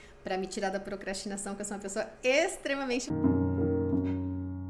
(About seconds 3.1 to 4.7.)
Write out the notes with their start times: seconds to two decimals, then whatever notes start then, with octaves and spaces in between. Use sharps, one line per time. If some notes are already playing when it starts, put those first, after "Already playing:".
Already playing: F#2 D#3 A#3
3.24 F#2
3.58 D#3 A#3
3.92 F#2